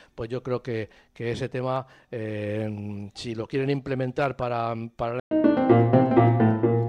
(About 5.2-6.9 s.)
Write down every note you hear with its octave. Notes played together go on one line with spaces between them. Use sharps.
D#4
D4
C4
A#2 A#3
C3 C4
C4
A#2 A#3
A2 A3
A#2 A#3